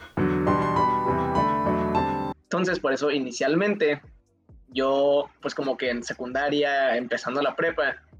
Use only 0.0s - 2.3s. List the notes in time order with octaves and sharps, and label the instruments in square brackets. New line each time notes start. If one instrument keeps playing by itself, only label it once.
[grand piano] E2 D3 F#3
E2 B2 G3 D4 C6
C6
B2 G3 D4 B5
E2 C3 E3 G3
D3 A3 D4 B5
E2 B2 F#3 A3 D4
D3 G3 C4 A5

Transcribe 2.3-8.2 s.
Entonces, por eso inicialmente yo, pues como que en secundaria, empezando la prepa,